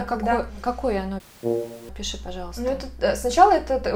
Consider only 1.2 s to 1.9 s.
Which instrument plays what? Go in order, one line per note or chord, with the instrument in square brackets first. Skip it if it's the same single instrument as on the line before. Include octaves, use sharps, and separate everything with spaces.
[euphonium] A#2